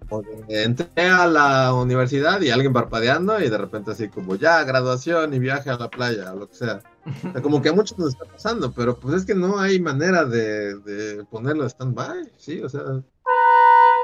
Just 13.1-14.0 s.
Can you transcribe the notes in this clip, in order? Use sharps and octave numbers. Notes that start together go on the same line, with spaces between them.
B4 A#5